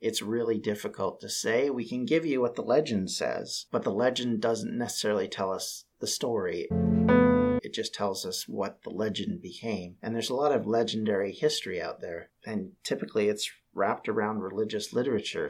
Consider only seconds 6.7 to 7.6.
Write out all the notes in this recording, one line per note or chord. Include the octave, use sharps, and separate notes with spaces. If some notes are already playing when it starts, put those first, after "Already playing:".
Already playing: F2 C#3 F3 A3
B3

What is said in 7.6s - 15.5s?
It just tells us what the legend became. And there's a lot of legendary history out there. And typically it's wrapped around religious literature.